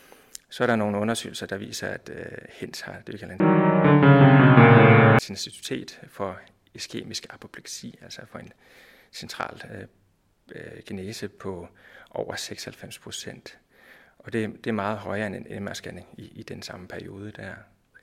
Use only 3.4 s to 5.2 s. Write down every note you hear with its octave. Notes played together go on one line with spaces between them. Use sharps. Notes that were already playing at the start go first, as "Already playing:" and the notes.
Already playing: D#3 E3 F#3 G3
D3
C#3
C3
B2
A#2
A2